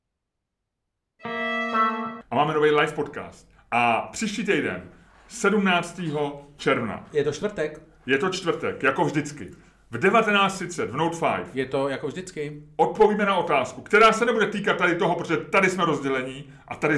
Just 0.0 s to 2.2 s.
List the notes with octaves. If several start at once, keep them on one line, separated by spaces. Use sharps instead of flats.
A#3 E5
A3